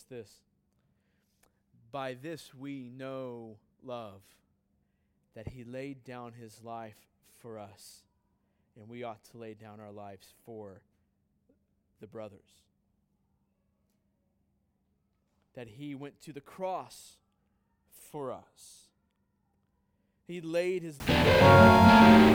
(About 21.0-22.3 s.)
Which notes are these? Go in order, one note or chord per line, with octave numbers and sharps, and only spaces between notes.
E2 B3 D4
B2 A4 B4 C5
G2 C#3 F#3 A#4 C#5 F5 G#5
F#2 A3
A#3 C#5 A5
F#3 D#4 G4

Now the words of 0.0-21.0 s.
this. By this we know love that he laid down his life for us and we ought to lay down our lives for the brothers. That he went to the cross for us. He laid his